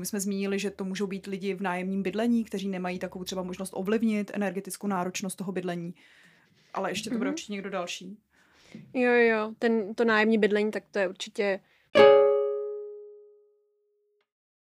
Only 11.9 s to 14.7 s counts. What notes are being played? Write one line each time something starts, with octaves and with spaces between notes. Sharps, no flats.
G#4 C#5 D5